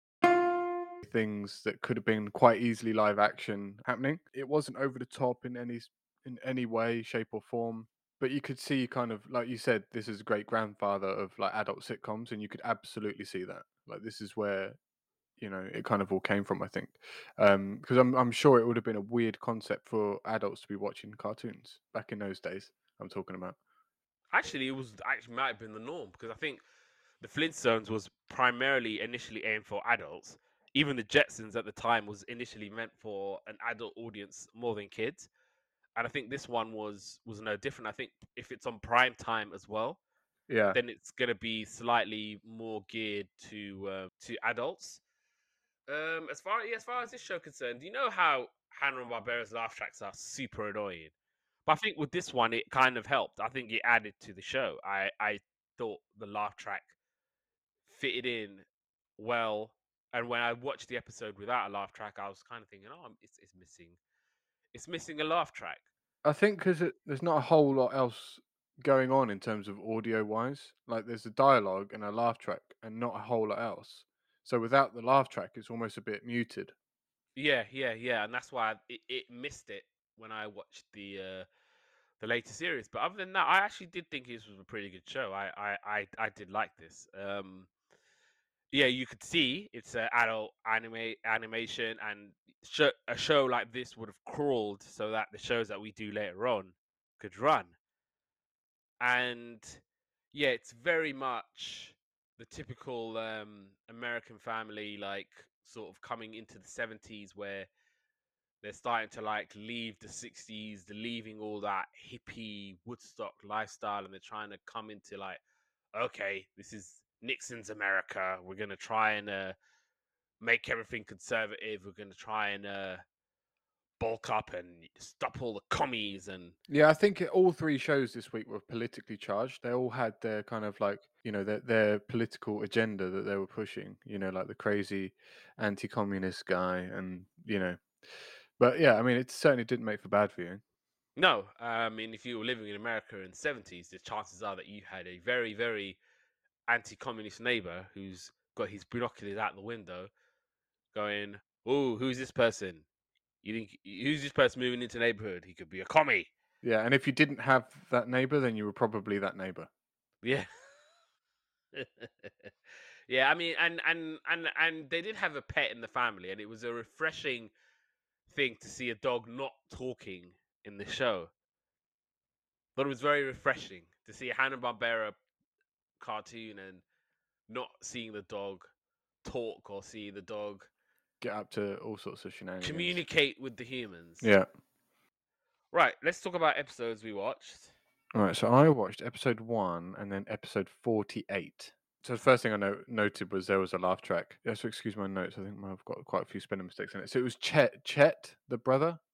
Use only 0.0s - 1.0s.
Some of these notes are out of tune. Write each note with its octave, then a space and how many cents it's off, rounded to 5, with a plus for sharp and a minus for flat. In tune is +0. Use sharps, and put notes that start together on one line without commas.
F4 +10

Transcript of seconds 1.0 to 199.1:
things that could have been quite easily live action happening. It wasn't over the top in any in any way, shape, or form. But you could see kind of like you said, this is a great grandfather of like adult sitcoms, and you could absolutely see that. Like this is where you know it kind of all came from. I think um, because I'm I'm sure it would have been a weird concept for adults to be watching cartoons back in those days. I'm talking about. Actually, it was actually might have been the norm because I think the Flintstones was primarily initially aimed for adults. Even the Jetsons at the time was initially meant for an adult audience more than kids. And I think this one was was no different. I think if it's on prime time as well, Yeah, then it's going to be slightly more geared to uh, to adults. Um, as far yeah, as far as this show concerned, you know how Hanna and Barbera's laugh tracks are super annoying, but I think with this one it kind of helped. I think it added to the show. I I thought the laugh track fitted in well, and when I watched the episode without a laugh track, I was kind of thinking, oh, it's it's missing, it's missing a laugh track. I think because there's not a whole lot else going on in terms of audio wise. Like there's a dialogue and a laugh track, and not a whole lot else. So without the laugh track, it's almost a bit muted. Yeah, yeah, yeah, and that's why it, it missed it when I watched the uh, the later series. But other than that, I actually did think this was a pretty good show. I I I, I did like this. Um, yeah, you could see it's an adult anime animation, and sh- a show like this would have crawled so that the shows that we do later on could run. And yeah, it's very much the typical um, American family, like sort of coming into the seventies, where they're starting to like leave the 60s they're leaving all that hippie woodstock lifestyle and they're trying to come into like okay this is nixon's america we're going to try and uh, make everything conservative we're going to try and uh, bulk up and stop all the commies and Yeah, I think all three shows this week were politically charged. They all had their kind of like you know their their political agenda that they were pushing. You know, like the crazy anti-communist guy, and you know, but yeah, I mean, it certainly didn't make for bad viewing. no i mean if you were living in america in the 70s the chances are that you had a very very anti-communist neighbor who's got his binoculars out the window going oh who's this person? You think who's this person moving into the neighborhood? He could be a commie. Yeah, and if you didn't have that neighbor, then you were probably that neighbor. yeah. Yeah i mean and and and and they did have a pet in the family and it was a refreshing thing to see a dog not talking in the show. But it was very refreshing to see a hanna-barbera cartoon and not seeing the dog talk or see the dog Get up to all sorts of shenanigans. communicate with the humans Yeah. right let's talk about episodes we watched All right, so I watched episode one and then episode 48. So the first thing I no- noted was there was a laugh track. Yeah, so excuse my notes. I think I've got quite a few spelling mistakes in it. So it was Chet, Chet, the brother.